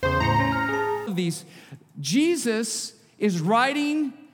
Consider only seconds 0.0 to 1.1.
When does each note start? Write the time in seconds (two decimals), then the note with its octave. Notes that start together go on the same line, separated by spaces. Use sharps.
0.03 E2 C#3 C5
0.20 A2 A#5 C#7
0.40 C#4 A#6
0.52 F6
0.69 G#4 A5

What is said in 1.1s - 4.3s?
of these. Jesus is writing